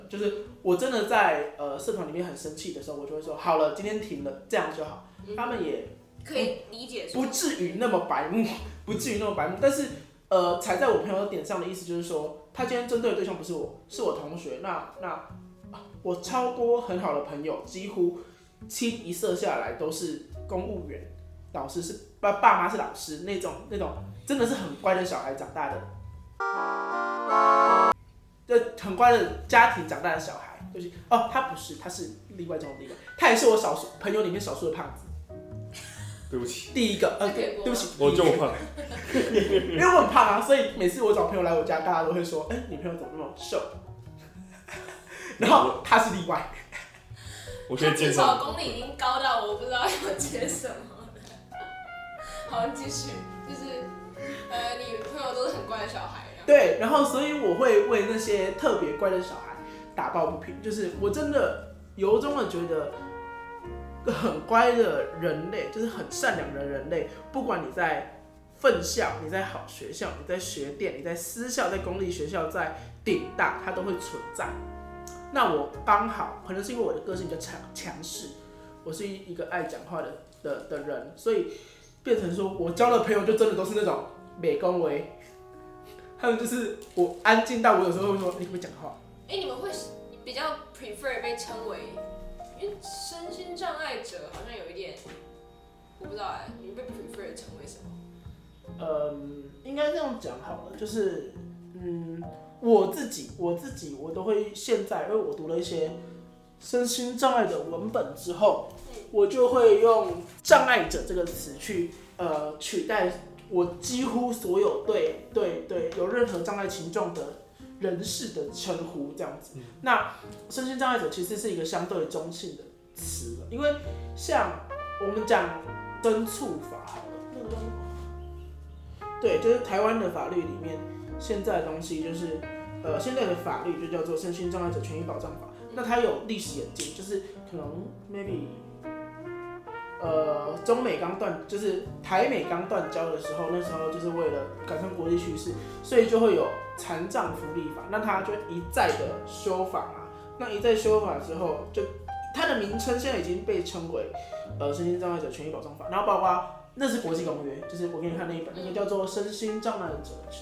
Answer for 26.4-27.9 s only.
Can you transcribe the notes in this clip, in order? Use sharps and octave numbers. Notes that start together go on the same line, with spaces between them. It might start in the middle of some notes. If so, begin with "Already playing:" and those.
Already playing: G4 A#4
G3 C#4 E4
A#3 D4 F4
A3 C#4 F4 A4 C#5
G3 A#3 E4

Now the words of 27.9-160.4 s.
就很乖的家庭长大的小孩，就是哦，他不是，他是例外中的例外，他也是我少数朋友里面少数的胖子。对不起，第一个，呃，对不起，我就胖，因为我很胖啊，所以每次我找朋友来我家，大家都会说：“哎、你朋友怎么那么瘦？”然后他是例外，我现在健至少，功力已经高到我不知道要接什么了。好，继续，就是呃，你朋友都是很乖的小孩啊。对，然后所以我会为那些特别乖的小孩打抱不平，就是我真的由衷的觉得，很乖的人类，就是很善良的人类，不管你在分校，你在好学校，你在学店，你在私校，在公立学校，在顶大，它都会存在。那我刚好可能是因为我的个性比较强强势，我是一一个爱讲话的的的人，所以变成说我交的朋友就真的都是那种美工维，他们就是我安静到我有时候会说你可不可以讲话？哎、你们会 比较 prefer 被称为，因为身心障碍者好像有一点，我不知道哎、你们被 prefer 成为什么？嗯，应该这样讲好了，就是嗯，我自己我自己我都会现在，因为我读了一些身心障碍的文本之后，我就会用障碍者这个词去呃取代我几乎所有对对对有任何障碍情状的人士的称呼这样子。嗯那身心障碍者其实是一个相对中性的词了，因为像我们讲侦促法好了？对，就是台湾的法律里面，现在的东西就是，呃，现在的法律就叫做《身心障碍者权益保障法》。那它有历史演进，就是可能 maybe，呃，中美刚断，就是台美刚断交的时候，那时候就是为了赶上国际趋势，所以就会有残障福利法。那他就一再的修法啊，那一再修法之后，就它的名称现在已经被称为呃身心障碍者权益保障法，然后包括那是国际公约，就是我给你看那一本，那个叫做《身心障碍者